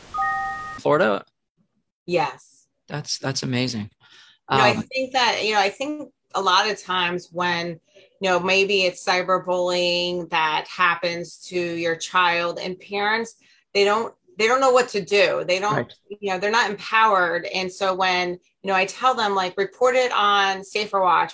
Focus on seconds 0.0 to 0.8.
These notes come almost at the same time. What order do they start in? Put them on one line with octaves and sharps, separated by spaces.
D#6 G5 A#6